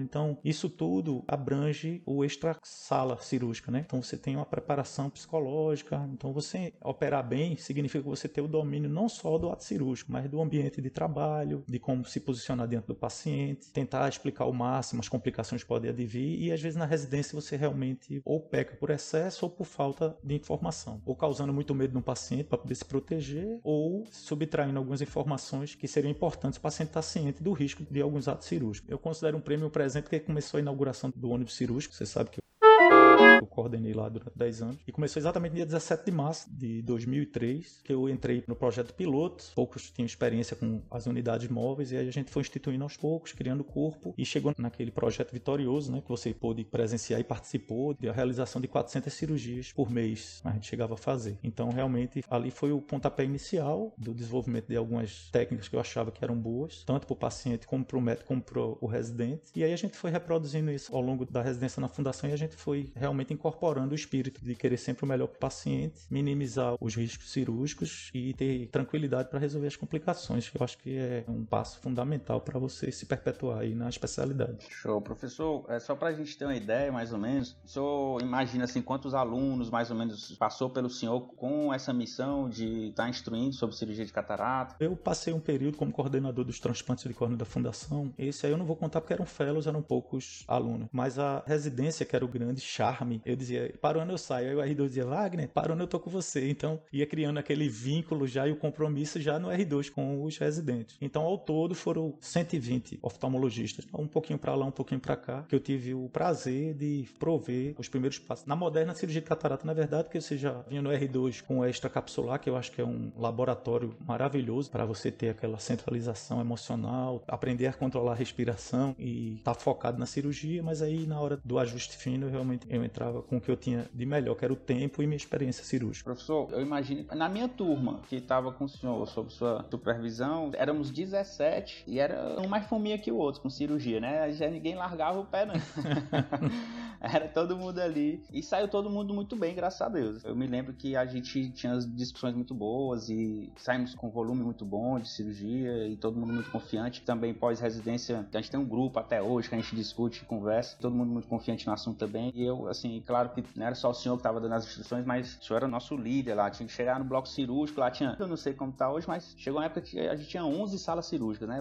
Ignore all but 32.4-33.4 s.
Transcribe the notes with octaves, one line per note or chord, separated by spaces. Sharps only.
A4
E4 F4 F5 B5
D2 E4 G4 G#4 F5 D6
F#3 A#3 E4 G#4